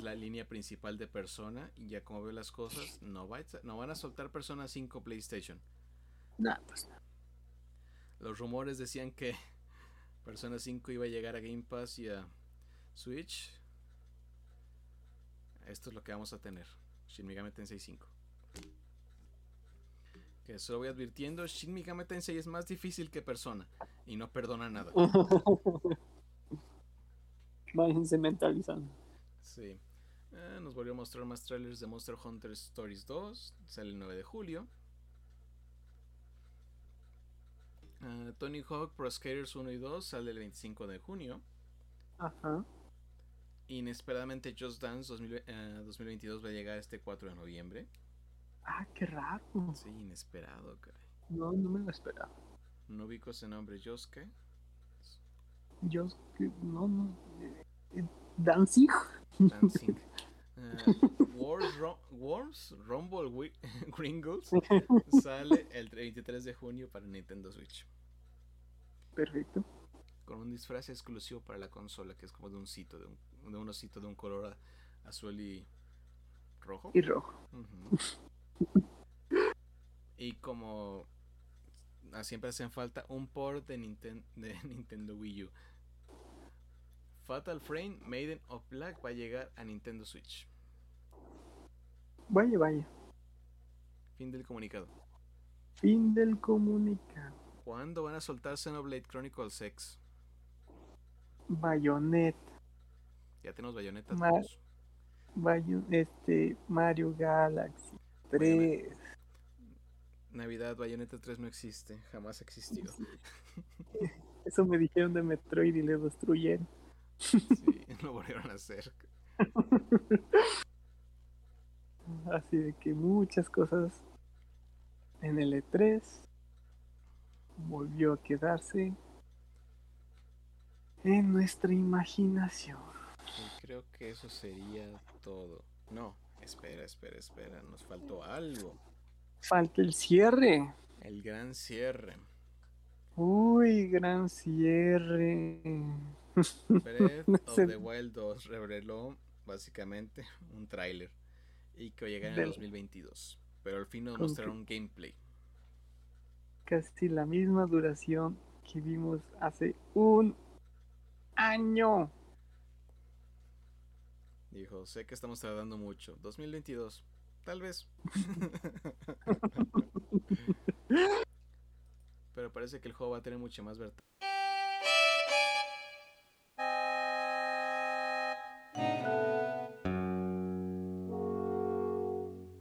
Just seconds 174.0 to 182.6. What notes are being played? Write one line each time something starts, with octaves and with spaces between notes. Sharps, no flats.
G4
D5 E5
D5 G#5
C4 D#5 G#5
A2 C3 D4 D#4 F#5
B3 A4 E5 F#6
F#2
A#3 F#4 G#4